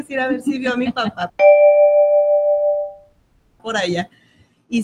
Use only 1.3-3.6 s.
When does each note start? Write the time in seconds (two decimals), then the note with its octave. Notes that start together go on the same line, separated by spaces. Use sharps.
1.39 D5 G5